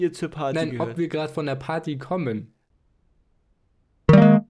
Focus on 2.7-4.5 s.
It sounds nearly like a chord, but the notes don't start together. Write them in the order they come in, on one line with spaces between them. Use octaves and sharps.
D#3 G3 A#3 G#3